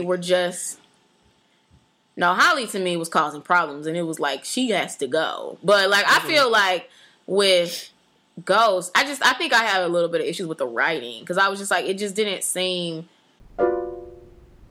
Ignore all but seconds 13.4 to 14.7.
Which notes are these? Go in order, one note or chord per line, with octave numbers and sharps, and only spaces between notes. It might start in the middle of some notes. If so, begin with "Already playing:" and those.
F4 F#4 B4 D5 F5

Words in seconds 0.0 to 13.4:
me were just no Holly to me was causing problems, and it was like she has to go. But like Mhm. I feel like with Ghost, I just I think I had a little bit of issues with the writing because I was just like it just didn't seem